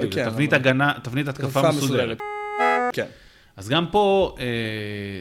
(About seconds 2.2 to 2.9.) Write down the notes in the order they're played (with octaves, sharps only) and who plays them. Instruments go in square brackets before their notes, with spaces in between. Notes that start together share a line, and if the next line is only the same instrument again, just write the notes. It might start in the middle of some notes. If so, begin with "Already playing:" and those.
Already playing: [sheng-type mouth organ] G#4
B3 E5 G#5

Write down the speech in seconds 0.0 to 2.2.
בדיוק, כן, תבנית הגנה, תבנית התקפה מסודרת.